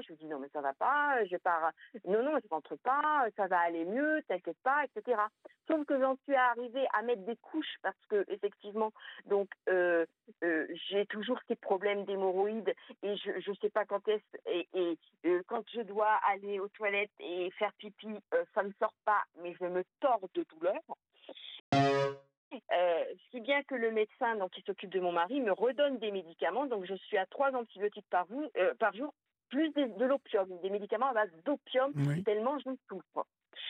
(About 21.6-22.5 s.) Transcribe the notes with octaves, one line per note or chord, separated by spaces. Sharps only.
C#3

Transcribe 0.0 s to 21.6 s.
Je lui dis non, mais ça va pas. Je pars. Non, non, je rentre pas. Ça va aller mieux. T'inquiète pas, etc. Sauf que j'en suis arrivée à mettre des couches parce que effectivement, donc euh, euh, j'ai toujours ces problèmes d'hémorroïdes et je ne sais pas quand est-ce et, et euh, quand je dois aller aux toilettes et faire pipi, ça ne sort pas, mais je me tords de douleur.